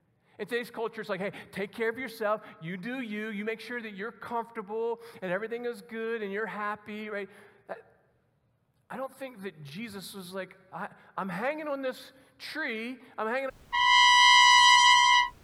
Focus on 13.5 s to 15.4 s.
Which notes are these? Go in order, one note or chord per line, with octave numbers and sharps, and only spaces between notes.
B5 C6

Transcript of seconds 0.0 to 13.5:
In today's culture, it's like, hey, take care of yourself. You do you. You make sure that you're comfortable and everything is good and you're happy, right? I don't think that Jesus was like, I, am hanging on this tree, I'm hanging